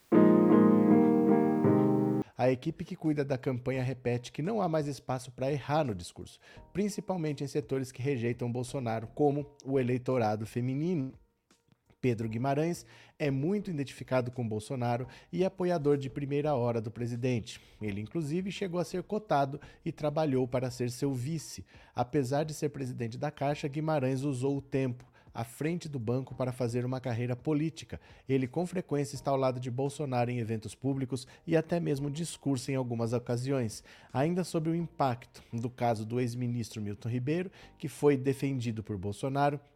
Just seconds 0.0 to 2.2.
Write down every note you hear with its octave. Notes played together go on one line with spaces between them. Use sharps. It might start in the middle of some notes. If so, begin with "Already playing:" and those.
A#2 F3 G#3 D#4
A#2 F3 G#3 D#4
D#3 G3 A#3
D#3 G3 A#3
C3 D#3 G#3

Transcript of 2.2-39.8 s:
A equipe que cuida da campanha repete que não há mais espaço para errar no discurso, principalmente em setores que rejeitam Bolsonaro, como o eleitorado feminino. Pedro Guimarães é muito identificado com Bolsonaro e apoiador de primeira hora do presidente. Ele, inclusive, chegou a ser cotado e trabalhou para ser seu vice. Apesar de ser presidente da Caixa, Guimarães usou o tempo à frente do banco para fazer uma carreira política. Ele com frequência está ao lado de Bolsonaro em eventos públicos e até mesmo discursa em algumas ocasiões. Ainda sobre o impacto do caso do ex-ministro Milton Ribeiro, que foi defendido por Bolsonaro,